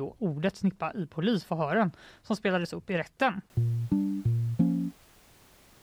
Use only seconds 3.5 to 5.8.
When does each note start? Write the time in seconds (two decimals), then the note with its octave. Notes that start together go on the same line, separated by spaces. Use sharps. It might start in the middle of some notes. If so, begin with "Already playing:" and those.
3.57 A#2
3.92 G3 D4
4.25 A#2
4.59 F3 A#3 C#4